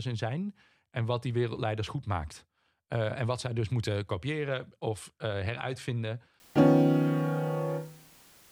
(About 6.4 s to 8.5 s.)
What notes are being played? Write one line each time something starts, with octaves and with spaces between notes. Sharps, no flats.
D#3 F3 B3 C#4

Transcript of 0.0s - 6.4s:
in zijn en wat die wereldleiders goed maakt. Eh, en wat zij dus moeten kopiëren of eh, heruitvinden,